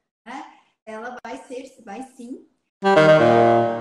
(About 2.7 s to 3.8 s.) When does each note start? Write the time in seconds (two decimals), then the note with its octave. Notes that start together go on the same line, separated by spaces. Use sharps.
2.84 G3
2.96 D#3
3.08 D#3
3.19 A#2